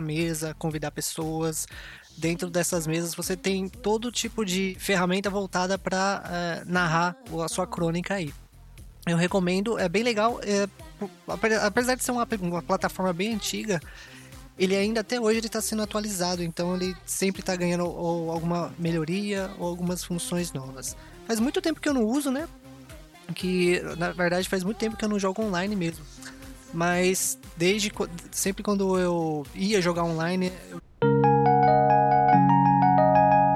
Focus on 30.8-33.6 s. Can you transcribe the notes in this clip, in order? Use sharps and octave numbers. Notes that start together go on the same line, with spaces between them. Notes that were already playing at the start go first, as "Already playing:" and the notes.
C#3 G#3 C#4 A#4
G#5
F#5
F#5
D#5
G#5
F#5
F#5
C#3 F#3 C#4 G#5
A#5
G#5
F#5
D#5
G#5
G#5